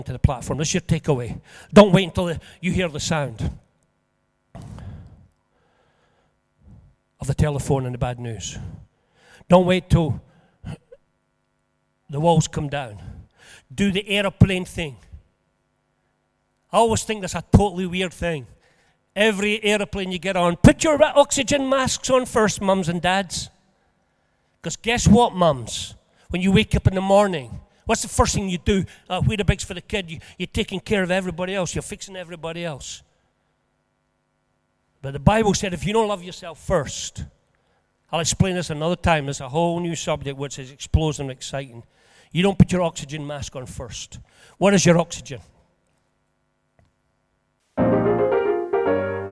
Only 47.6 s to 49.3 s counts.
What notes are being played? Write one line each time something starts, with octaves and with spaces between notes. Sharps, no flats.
C2 A#2 F3 C4 D#4
D#4 G4
F4 G#4
G#4 C5
G4 A#4
F4 G#4
G4 A#4
G2 G3 A#4 C#5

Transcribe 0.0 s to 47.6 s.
to the platform. This is your takeaway. Don't wait until the, you hear the sound of the telephone and the bad news. Don't wait till the walls come down. Do the aeroplane thing. I always think that's a totally weird thing. Every aeroplane you get on, put your oxygen masks on first, mums and dads. Because guess what, mums? When you wake up in the morning, what's the first thing you do? Uh, Weetabix for the kid. You, you're taking care of everybody else, you're fixing everybody else. But the Bible said if you don't love yourself first, I'll explain this another time. It's a whole new subject which is explosive and exciting. You don't put your oxygen mask on first. What is your oxygen?